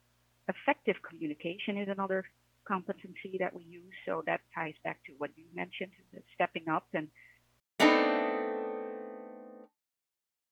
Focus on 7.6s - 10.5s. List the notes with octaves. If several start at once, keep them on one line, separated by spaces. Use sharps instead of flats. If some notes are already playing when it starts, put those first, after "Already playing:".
A3 B3 C4 D4 D#4 A4